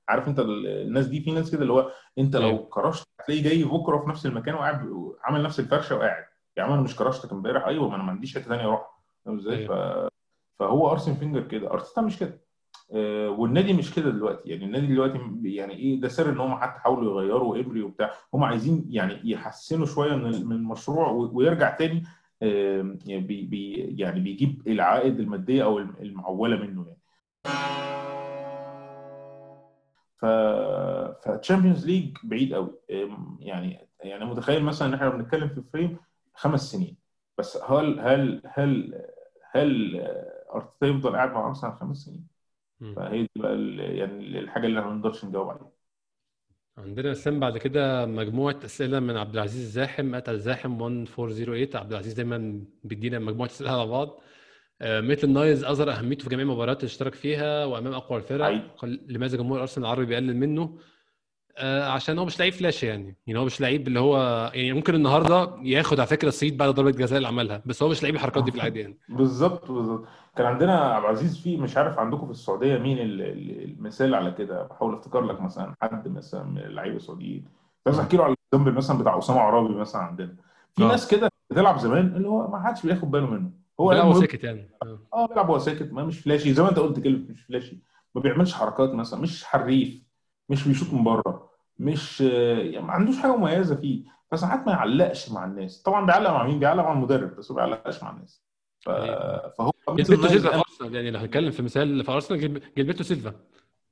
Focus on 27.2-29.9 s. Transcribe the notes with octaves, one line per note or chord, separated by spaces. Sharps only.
C#3 E3 C4